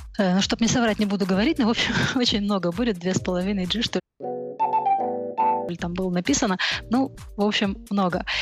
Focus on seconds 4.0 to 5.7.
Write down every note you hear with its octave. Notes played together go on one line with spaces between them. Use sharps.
C#3 F#3 B3
C#3 F#3 B3 A5
A5
G5
A2 G3 B3
A2 G3 B3 A5